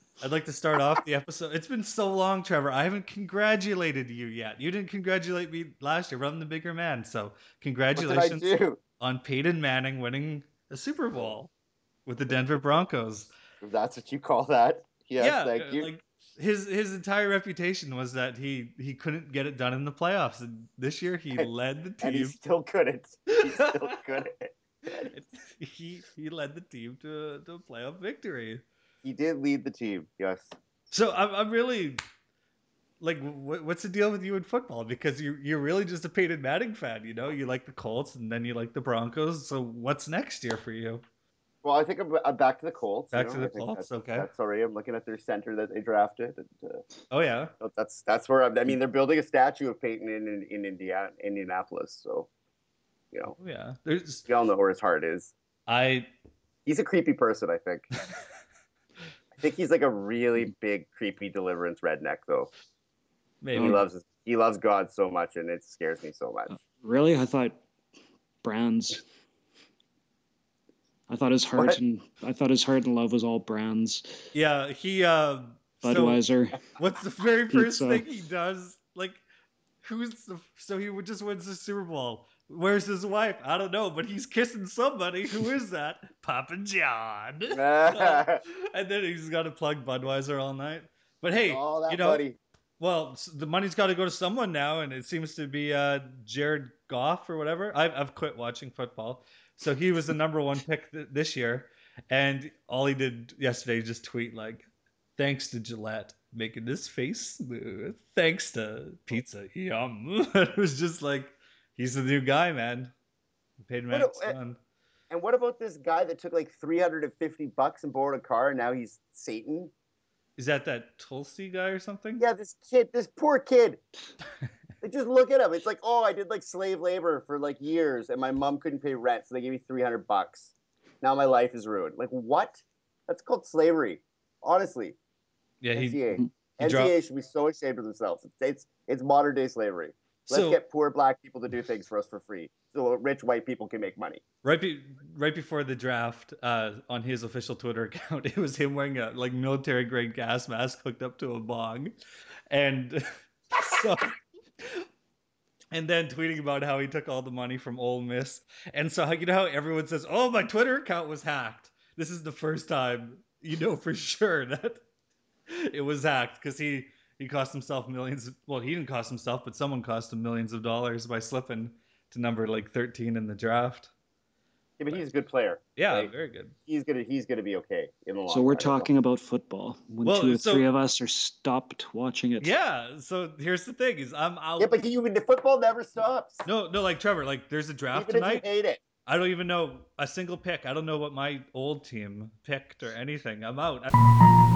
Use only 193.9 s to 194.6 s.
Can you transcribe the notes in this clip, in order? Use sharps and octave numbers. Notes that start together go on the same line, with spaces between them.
A#2 B5
F3 A#5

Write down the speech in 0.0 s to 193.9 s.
I'd like to start off the episode. It's been so long, Trevor. I haven't congratulated you yet. You didn't congratulate me last year, but I'm the bigger man. So, What did I congratulations on Peyton Manning winning a Super Bowl with the Denver Broncos. If that's what you call that. Yes, yeah, thank uh, you. like his his entire reputation was that he he couldn't get it done in the playoffs. And this year he And- led the team. and he still couldn't. He still couldn't. he he led the team to to a playoff victory. He did lead the team. Yes. So I'm I'm really like, what, what's the deal with you in football? Because you you're really just a Peyton Manning fan, you know. You like the Colts, and then you like the Broncos. So what's next year for you? Well, I think I'm, I'm back to the Colts. you Back know, to the Colts, That's, okay. That's already. I'm looking at their center that they drafted. And, uh, Oh yeah, that's that's where I'm. I mean, they're building a statue of Peyton in in, in Indiana, Indianapolis. So, you know, oh yeah. There's we all know where his heart is. I He's a creepy person. I think. I think he's like a really big creepy deliverance redneck, though. maybe He loves he loves God so much, and it scares me so much. Really? I thought brands. I thought his heart What? and I thought his heart and love was all brands. yeah. He uh, so- Budweiser. What's the very first Pizza. thing he does? Like, who's the so he would just wins the Super Bowl. Where's his wife? I don't know, but he's kissing somebody. Who is that? Papa John. and then he's got to plug Budweiser all night. But hey, oh, that you know, buddy. well, the money's got to go to someone now, and it seems to be uh, Jared Goff or whatever. I've, I've quit watching football, so he was the number one pick th- this year, and all he did yesterday just tweet like, "Thanks to Gillette making this face smooth. Thanks to pizza, yum." it was just like, he's the new guy, man. Peyton What a- Manning's uh, son. And what about this guy that took like 350 bucks and borrowed a car, and now he's Satan? Is that that Tunsil guy or something? Yeah, this kid, this poor kid. they just look at him. It's like, oh, I did like slave labor for like years, and my mom couldn't pay rent, so they gave me 300 bucks. Now my life is ruined. Like what? That's called slavery. Honestly, Yeah, he, NCAA. he NCAA dropped- should be so ashamed of themselves. It's it's, it's modern day slavery. Let's So- get poor black people to do things for us for free, so rich white people can make money. Right, be, right before the draft, uh, on his official Twitter account, it was him wearing a like military grade gas mask hooked up to a bong, and so, and then tweeting about how he took all the money from Ole Miss, and so you know how everyone says, "Oh, my Twitter account was hacked." This is the first time you know for sure that it was hacked because he he cost himself millions. Well, he didn't cost himself, but someone cost him millions of dollars by slipping to number like 13 in the draft. Yeah, but he's a good player. Yeah, Right. very good. He's gonna he's gonna be okay in the long. So we're run. talking about football. When Well, two or so- three of us are stopped watching it. Yeah. So here's the thing: is I'm out. Yeah, but you, mean the football never stops. no, no, like Trevor, like there's a draft Even tonight. if you hate it. I don't even know a single pick. I don't know what my old team picked or anything. I'm out.